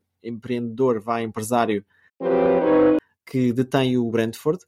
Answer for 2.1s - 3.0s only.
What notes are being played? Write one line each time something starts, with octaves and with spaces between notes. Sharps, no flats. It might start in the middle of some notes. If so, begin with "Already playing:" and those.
F3 F#3 C4 G4 B4
C4 D#4 B4 C#5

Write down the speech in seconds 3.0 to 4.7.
que detém o Brentford.